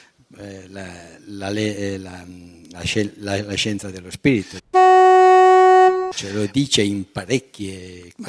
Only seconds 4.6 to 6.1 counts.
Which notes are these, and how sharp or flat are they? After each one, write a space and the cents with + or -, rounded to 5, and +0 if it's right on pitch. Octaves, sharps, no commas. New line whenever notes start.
F#4 +10